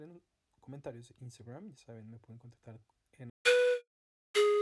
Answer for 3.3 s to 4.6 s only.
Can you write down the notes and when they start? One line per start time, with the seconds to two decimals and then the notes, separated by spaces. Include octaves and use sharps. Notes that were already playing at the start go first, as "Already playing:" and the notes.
3.46 B4
4.35 G#4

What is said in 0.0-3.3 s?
en comentarios Instagram. Ya saben, me pueden contactar en